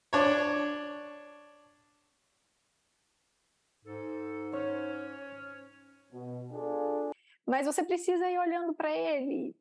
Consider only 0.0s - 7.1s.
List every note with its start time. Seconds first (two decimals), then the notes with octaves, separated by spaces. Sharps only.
0.13 D4 C#5
3.85 G#2 A4
4.52 C#4 C5 C#5
6.13 B2
6.52 D4 F4 G#4 A4